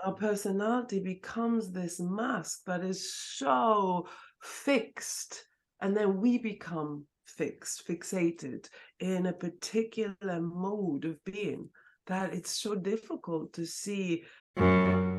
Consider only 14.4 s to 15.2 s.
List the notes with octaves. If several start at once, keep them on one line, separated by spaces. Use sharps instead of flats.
F#2